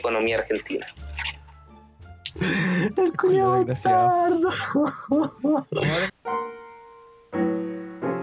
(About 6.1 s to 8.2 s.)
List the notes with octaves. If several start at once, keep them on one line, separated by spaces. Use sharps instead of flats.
A#4 F#5 C6
A2 F#3 B3
C3 F3 C#4 G#4 A4